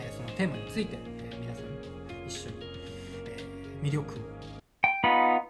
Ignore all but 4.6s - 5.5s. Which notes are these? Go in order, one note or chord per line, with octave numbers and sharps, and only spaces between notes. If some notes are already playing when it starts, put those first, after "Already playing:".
G5
B3 D#4 F4 B5